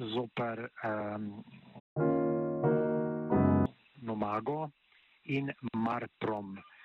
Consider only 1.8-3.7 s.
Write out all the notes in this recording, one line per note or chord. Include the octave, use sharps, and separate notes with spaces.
D#3 A#3 C#4 F4
D#3 A#3 D#4 F#4
F#2 C#3 G#3 B3 D#4